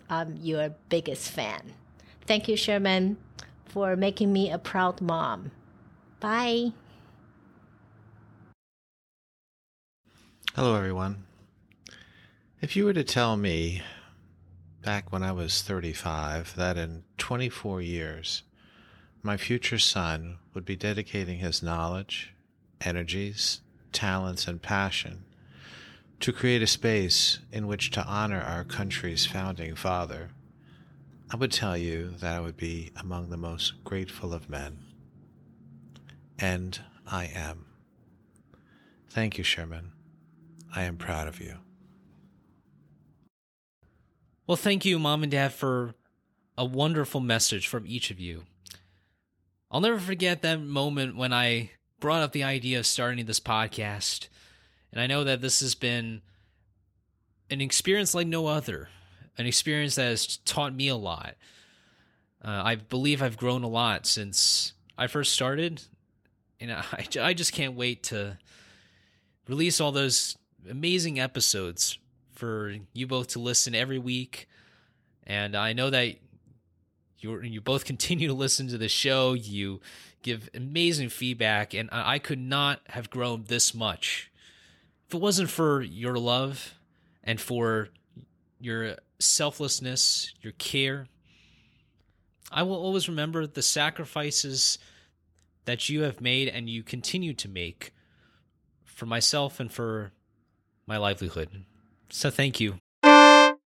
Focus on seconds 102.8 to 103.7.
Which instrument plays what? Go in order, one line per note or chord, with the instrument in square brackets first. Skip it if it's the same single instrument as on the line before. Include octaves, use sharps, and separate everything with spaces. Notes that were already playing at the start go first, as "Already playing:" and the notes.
[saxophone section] D4 [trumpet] C5